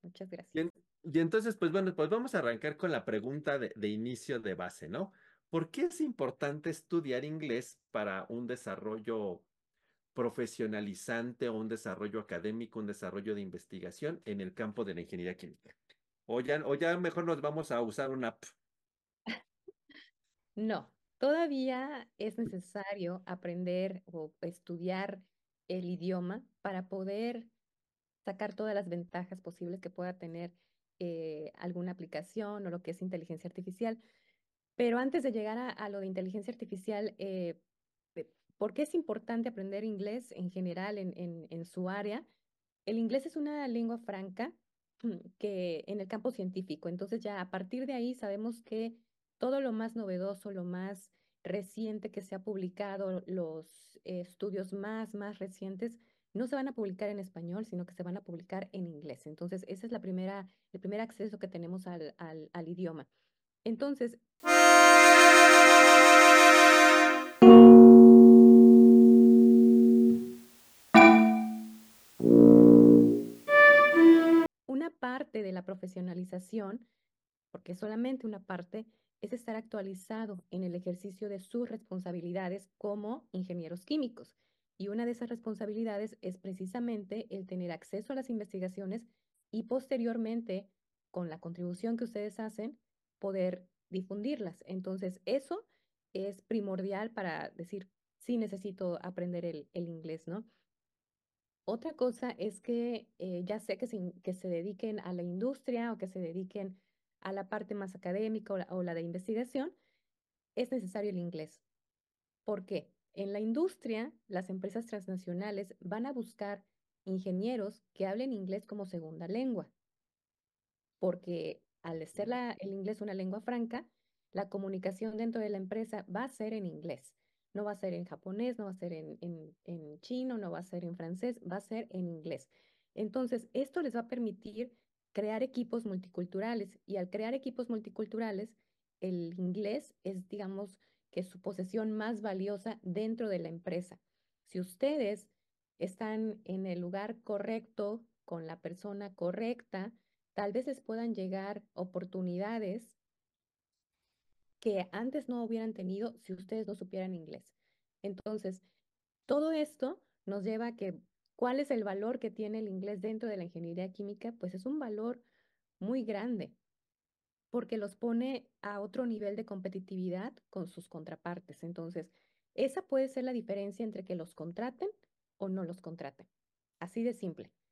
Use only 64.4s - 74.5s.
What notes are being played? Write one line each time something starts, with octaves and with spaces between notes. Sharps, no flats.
C4 D#4 F4
A#3 F#4
A3 E4 F#5 G5 D7
A#1
D5
E4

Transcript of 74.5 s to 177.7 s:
una parte de la profesionalización, porque solamente una parte, es estar actualizado en el ejercicio de sus responsabilidades como ingenieros químicos. Y una de esas responsabilidades es precisamente el tener acceso a las investigaciones y posteriormente, con la contribución que ustedes hacen, poder difundirlas. Entonces, eso es primordial para decir, sí necesito aprender el, el inglés, ¿no? Otra cosa es que eh, ya sé que se, que se dediquen a la industria o que se dediquen a la parte más académica o la, o la de investigación, es necesario el inglés. ¿Por qué? En la industria, las empresas transnacionales van a buscar ingenieros que hablen inglés como segunda lengua, porque al ser la, el inglés una lengua franca, la comunicación dentro de la empresa va a ser en inglés. No va a ser en japonés, no va a ser en, en, en chino, no va a ser en francés, va a ser en inglés. Entonces, esto les va a permitir crear equipos multiculturales y al crear equipos multiculturales, el inglés es, digamos, que su posesión más valiosa dentro de la empresa. Si ustedes están en el lugar correcto, con la persona correcta, tal vez les puedan llegar oportunidades que antes no hubieran tenido si ustedes no supieran inglés. Entonces, todo esto nos lleva a que, ¿cuál es el valor que tiene el inglés dentro de la ingeniería química? Pues es un valor muy grande, porque los pone a otro nivel de competitividad con sus contrapartes. Entonces, esa puede ser la diferencia entre que los contraten o no los contraten. Así de simple.